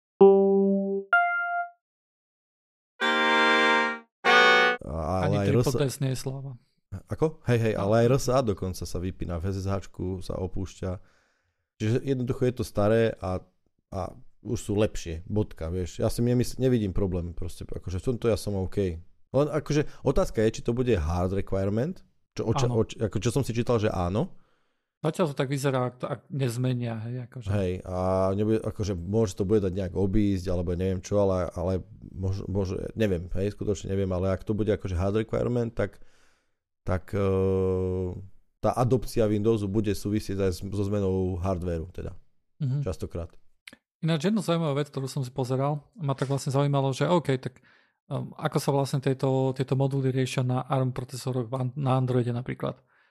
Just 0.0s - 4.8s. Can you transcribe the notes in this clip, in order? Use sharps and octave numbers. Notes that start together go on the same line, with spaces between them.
G3
F5
A#3 D#4 G4 A#4 C5
F#3 A3 B3 F#4 G4